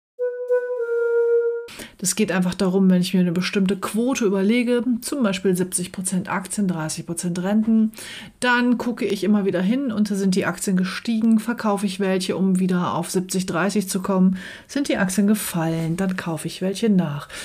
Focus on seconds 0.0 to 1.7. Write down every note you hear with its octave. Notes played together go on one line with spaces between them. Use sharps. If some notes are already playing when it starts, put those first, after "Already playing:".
B4
B4
A#4